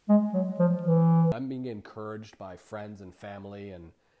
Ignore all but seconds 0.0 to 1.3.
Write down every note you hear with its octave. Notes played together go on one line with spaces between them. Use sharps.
G#3
F#3
F3
E3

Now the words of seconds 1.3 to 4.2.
I'm being encouraged by friends and family and